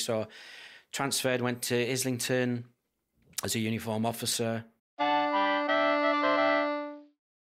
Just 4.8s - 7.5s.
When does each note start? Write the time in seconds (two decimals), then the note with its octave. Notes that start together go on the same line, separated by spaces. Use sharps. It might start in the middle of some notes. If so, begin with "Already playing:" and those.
5.00 D4 F#5 A5
5.34 G5 B5
5.68 D4 E5 G5
6.03 E5
6.13 D5
6.23 C5 E5
6.37 E5 G5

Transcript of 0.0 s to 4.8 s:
So, transferred, went to Islington as a uniform officer